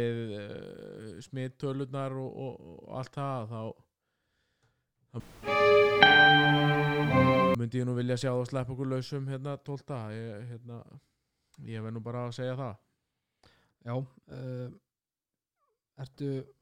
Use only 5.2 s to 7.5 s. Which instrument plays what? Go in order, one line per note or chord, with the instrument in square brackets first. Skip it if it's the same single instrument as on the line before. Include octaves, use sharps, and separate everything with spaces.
[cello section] G#4 D5
[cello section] D3 [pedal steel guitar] G5
[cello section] F#2 C3 C5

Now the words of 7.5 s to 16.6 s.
myndi ég nú vilja sjá það sleppa okkur lausum hérna 12. Ég, hérna, ég verð nú bara að segja það Já uh, Ertu